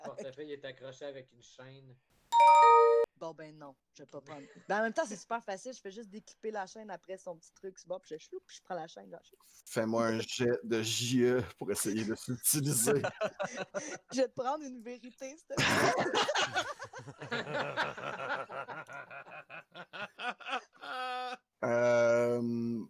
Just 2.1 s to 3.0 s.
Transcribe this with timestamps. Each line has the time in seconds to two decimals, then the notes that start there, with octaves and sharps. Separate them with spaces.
2.32 A#5
2.40 D5
2.47 D#6
2.55 A#5
2.62 A#4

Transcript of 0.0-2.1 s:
Mon portefeuille est accroché avec une chaîne.